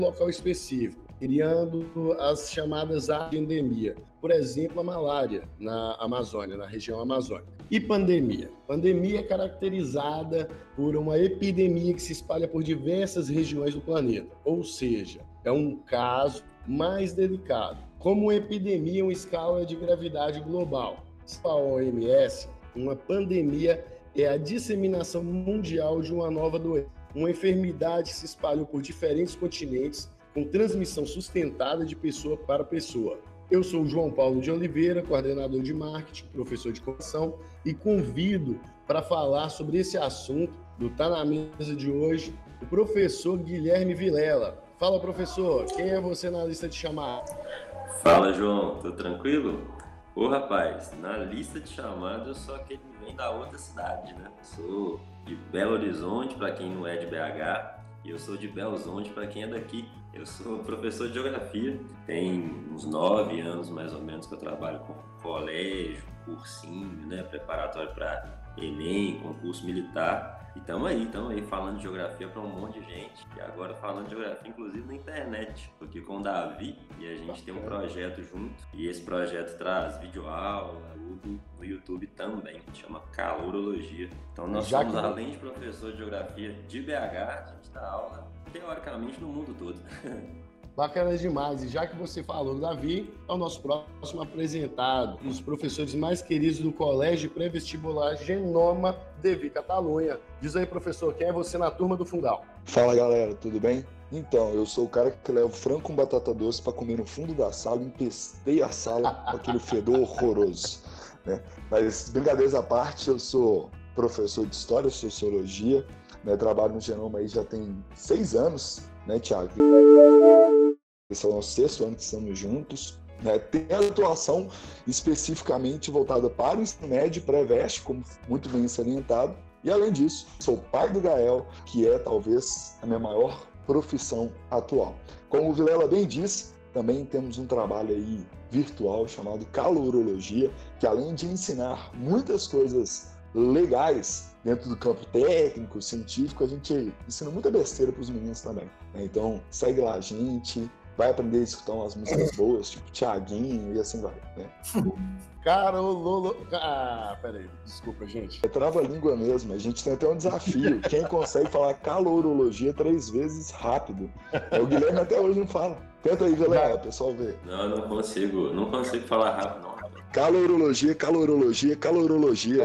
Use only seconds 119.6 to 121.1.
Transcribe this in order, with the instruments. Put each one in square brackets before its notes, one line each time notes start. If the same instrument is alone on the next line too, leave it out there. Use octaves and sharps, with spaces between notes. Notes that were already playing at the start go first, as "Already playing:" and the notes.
Already playing: [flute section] D4 A4
C#5
D5
E4 E5